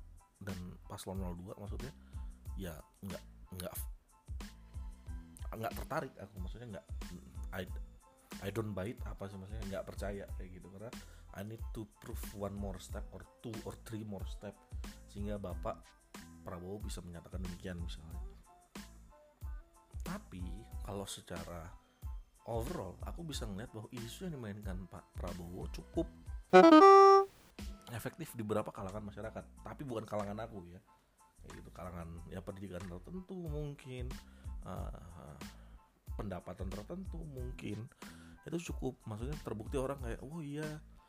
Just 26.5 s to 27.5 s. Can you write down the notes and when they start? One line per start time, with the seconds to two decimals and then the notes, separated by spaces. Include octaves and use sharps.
26.54 F#3
26.63 E4
26.72 D#4
26.80 G4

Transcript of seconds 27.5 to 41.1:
efektif di beberapa kalangan masyarakat. Tapi bukan kalangan aku ya. Kayak gitu kalangan ya pendidikan tertentu mungkin uh, pendapatan tertentu mungkin. Itu cukup maksudnya terbukti orang kayak oh iya.